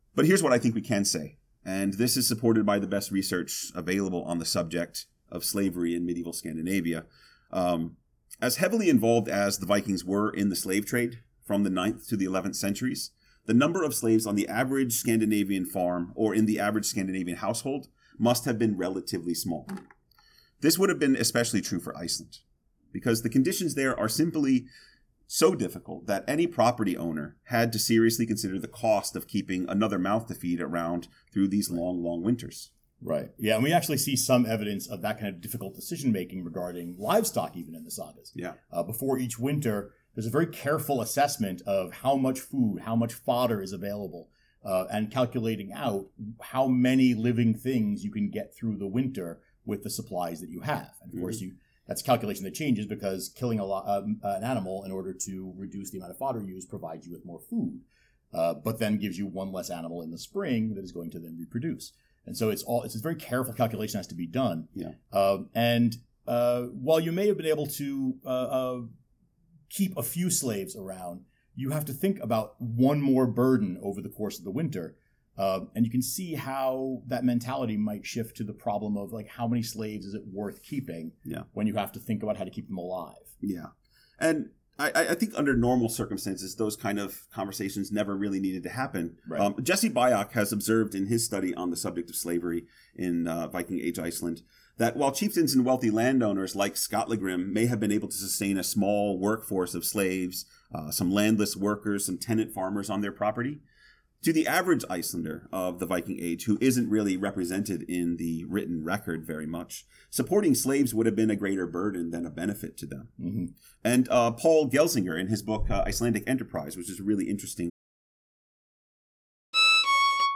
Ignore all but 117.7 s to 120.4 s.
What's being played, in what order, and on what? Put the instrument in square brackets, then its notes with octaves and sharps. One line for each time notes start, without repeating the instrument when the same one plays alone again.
[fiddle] E6
C#6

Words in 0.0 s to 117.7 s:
But here's what I think we can say, and this is supported by the best research available on the subject of slavery in medieval Scandinavia. Um, as heavily involved as the Vikings were in the slave trade from the 9th to the 11th centuries, the number of slaves on the average Scandinavian farm or in the average Scandinavian household must have been relatively small. This would have been especially true for Iceland, because the conditions there are simply so difficult that any property owner had to seriously consider the cost of keeping another mouth to feed around through these long, long winters. Right. Yeah, and we actually see some evidence of that kind of difficult decision making regarding livestock, even in the sagas. Yeah. Uh, before each winter, there's a very careful assessment of how much food, how much fodder is available, uh, and calculating out how many living things you can get through the winter with the supplies that you have. And of mm-hmm. course, you that's a calculation that changes because killing a lot, um, an animal in order to reduce the amount of fodder used provides you with more food, uh, but then gives you one less animal in the spring that is going to then reproduce. And so it's all it's a very careful calculation has to be done. Yeah. Um, and uh, while you may have been able to uh, uh, keep a few slaves around, you have to think about one more burden over the course of the winter. Uh, and you can see how that mentality might shift to the problem of like how many slaves is it worth keeping yeah. when you have to think about how to keep them alive. Yeah. And I, I, think under normal circumstances, those kind of conversations never really needed to happen. Right. Um, Jesse Byock has observed in his study on the subject of slavery in uh, Viking Age Iceland that while chieftains and wealthy landowners like Skallagrim may have been able to sustain a small workforce of slaves, uh, some landless workers, some tenant farmers on their property, to the average Icelander of the Viking Age, who isn't really represented in the written record very much, supporting slaves would have been a greater burden than a benefit to them. Mm-hmm. And uh, Paul Gelsinger, in his book uh, Icelandic Enterprise, which is a really interesting